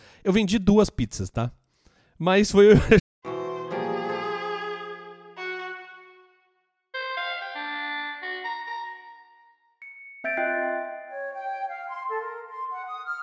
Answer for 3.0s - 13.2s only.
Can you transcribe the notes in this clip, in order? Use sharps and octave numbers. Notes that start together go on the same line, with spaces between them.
B2 E3 F#4 C5
F3 G3 A#3 G#4
A4 C5
F#4
C5
F5
G5
D4
F#4
A#5
A#5
C#7
C4 E5 G6 A6 D7
F4 D#5 G5 F#6 A6 C7
G5
C#5
G5
F5
C6
A4
A#4
C6
F#5
D#6
F6